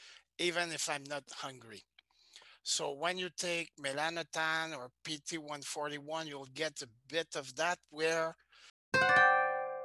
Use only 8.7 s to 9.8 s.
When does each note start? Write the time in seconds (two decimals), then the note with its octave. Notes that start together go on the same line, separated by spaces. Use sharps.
8.94 C5
9.01 F#5
9.09 D5
9.16 G5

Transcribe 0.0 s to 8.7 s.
even if I'm not hungry. So when you take melanotan or PT141, you'll get a bit of that where